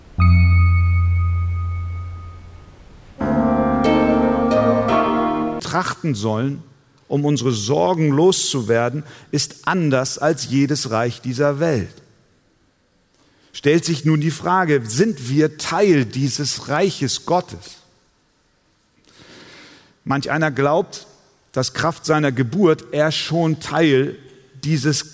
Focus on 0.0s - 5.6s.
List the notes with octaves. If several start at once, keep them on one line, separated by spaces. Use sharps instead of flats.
F2 D#6 C#7
D2 A#3 C4
D#4 A4
A2 D#5
D#3 F4 G4 E5 F5 C#6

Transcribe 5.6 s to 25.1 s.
trachten sollen, um unsere Sorgen loszuwerden, ist anders als jedes Reich dieser Welt. Stellt sich nun die Frage, sind wir Teil dieses Reiches Gottes? Manch einer glaubt, dass Kraft seiner Geburt er schon Teil dieses